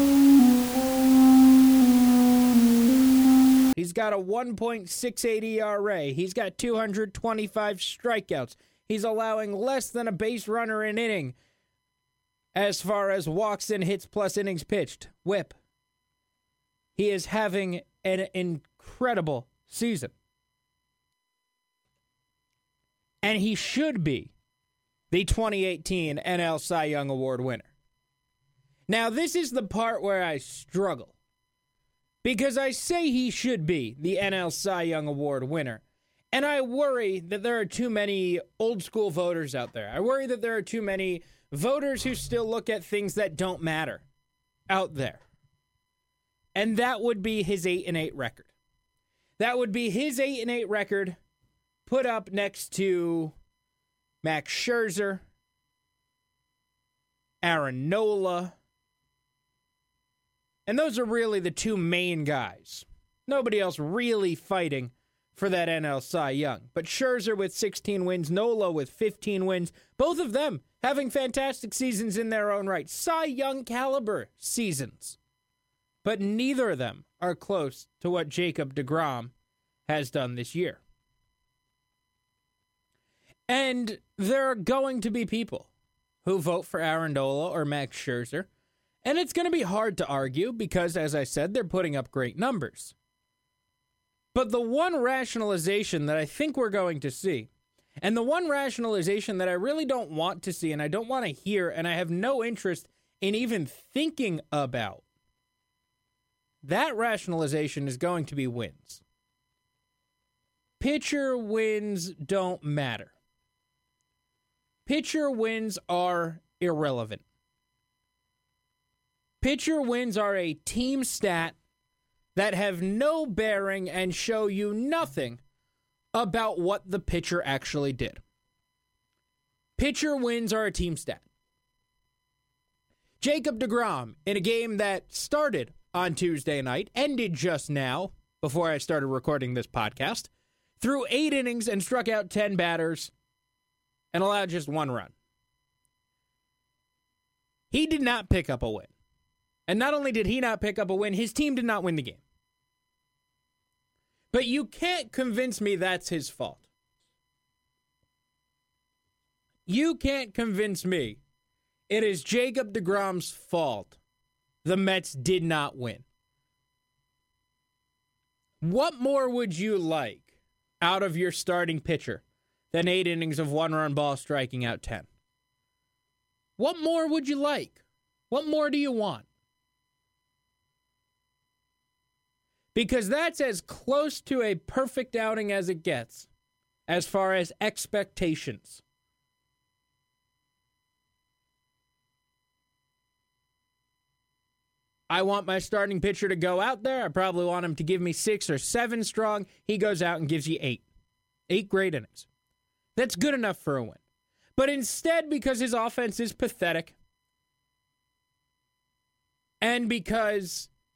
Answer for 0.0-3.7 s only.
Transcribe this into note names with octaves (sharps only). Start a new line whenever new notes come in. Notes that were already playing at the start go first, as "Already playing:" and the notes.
Already playing: C#4
B3
C4
B3
A#3
C4
C4